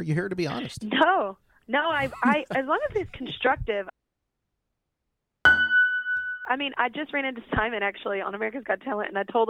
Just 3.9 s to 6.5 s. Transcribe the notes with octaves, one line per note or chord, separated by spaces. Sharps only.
F#6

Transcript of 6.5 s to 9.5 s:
I mean, I just ran into Simon actually on America's Got Talent, and I told